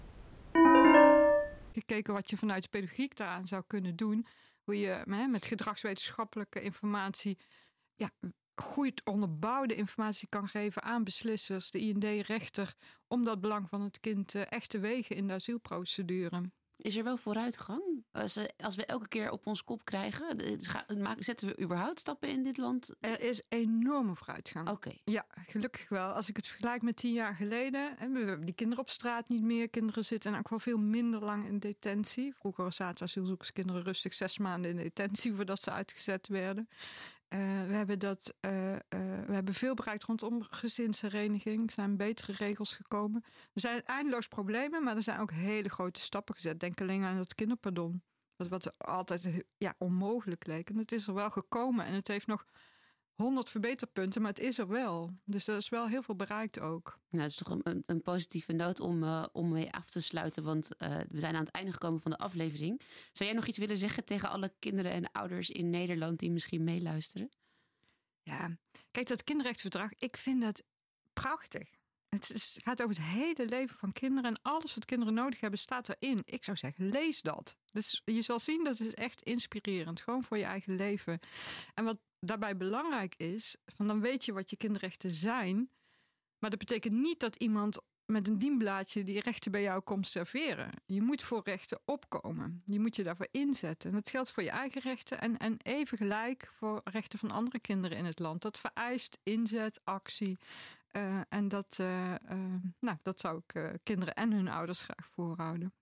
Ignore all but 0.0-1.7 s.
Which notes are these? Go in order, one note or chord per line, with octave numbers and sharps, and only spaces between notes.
E4
C#4
C5
D#4
D5